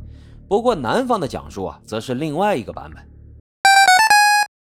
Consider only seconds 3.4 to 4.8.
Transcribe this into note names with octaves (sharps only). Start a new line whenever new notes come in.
G5
G5
F#5
A5
G#5